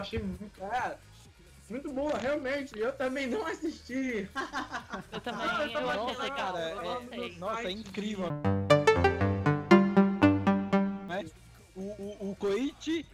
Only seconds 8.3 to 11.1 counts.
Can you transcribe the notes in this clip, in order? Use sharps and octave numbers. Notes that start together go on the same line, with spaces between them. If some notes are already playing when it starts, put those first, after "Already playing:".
Already playing: D3
G2
D3 D5
A4
F2
G4
G2
D3
G3 F4
G3
G2 D4
G3
G3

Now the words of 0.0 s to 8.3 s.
achei muito. É, muito boa, realmente. Eu também não assisti. Eu também, eu eu tava achei legal, cara, é-. Nossa, é incrível,